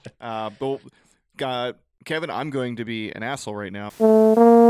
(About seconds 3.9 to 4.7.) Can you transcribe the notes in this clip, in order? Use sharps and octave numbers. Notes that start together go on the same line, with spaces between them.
A3
A#3